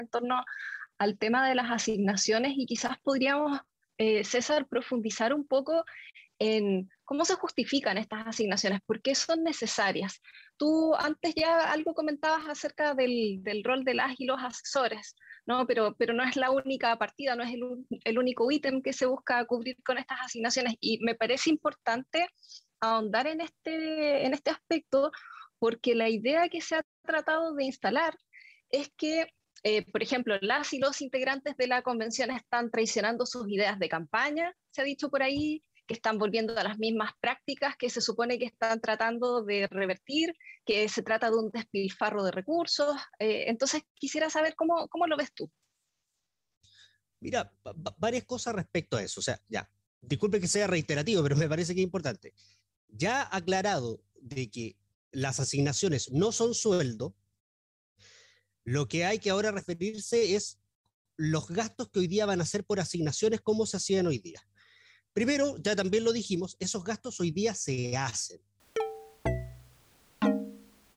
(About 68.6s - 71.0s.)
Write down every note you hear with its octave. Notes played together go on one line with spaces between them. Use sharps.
A4 G5
B1 B2 E5 B6
G#3 C4 C#4 A#4 D#5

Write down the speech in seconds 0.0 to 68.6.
en torno al tema de las asignaciones y quizás podríamos, eh, César, profundizar un poco en cómo se justifican estas asignaciones, por qué son necesarias. Tú antes ya algo comentabas acerca del, rol de las y los asesores, ¿no? Pero, pero no es la única partida, no es el, único ítem que se busca cubrir con estas asignaciones. Y me parece importante ahondar en este, en este aspecto porque la idea que se ha tratado de instalar es que eh, por ejemplo, las y los integrantes de la convención están traicionando sus ideas de campaña, se ha dicho por ahí, que están volviendo a las mismas prácticas que se supone que están tratando de revertir, que se trata de un despilfarro de recursos. Eh, entonces, quisiera saber cómo, cómo lo ves tú. Mira, varias cosas respecto a eso. O sea, ya, disculpe que sea reiterativo, pero me parece que es importante. Ya aclarado de que las asignaciones no son sueldo, lo que hay que ahora referirse es los gastos que hoy día van a ser por asignaciones como se hacían hoy día. Primero, ya también lo dijimos, esos gastos hoy día se hacen.